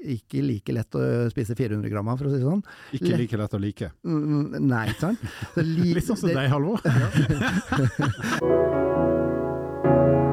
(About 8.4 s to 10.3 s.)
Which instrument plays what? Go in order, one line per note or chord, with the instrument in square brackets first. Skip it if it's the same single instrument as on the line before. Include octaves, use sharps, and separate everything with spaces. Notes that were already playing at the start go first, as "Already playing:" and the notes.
Already playing: [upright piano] E2 C#3 E3 F#4 B4 C#5
E4 G#4
C#4 F#4
E2 C#3 E3
E2 C#3 E3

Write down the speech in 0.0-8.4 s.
ikke like lett å spise 400 gram av, for å si det sånn. Ikke Lett- like lett å like. Mm, Nei, ikke sant? Så li- Litt sånn som deg, Halvor.